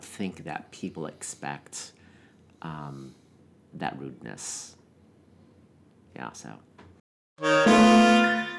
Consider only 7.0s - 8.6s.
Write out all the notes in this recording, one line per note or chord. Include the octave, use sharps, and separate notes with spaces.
D#3 C#5
A3 B3 F4
A6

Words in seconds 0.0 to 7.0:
think that people expect um, that rudeness. Yeah, so.